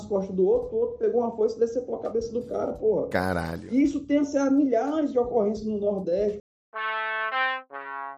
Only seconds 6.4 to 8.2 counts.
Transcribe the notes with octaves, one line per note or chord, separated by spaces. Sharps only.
A3
C4
C#3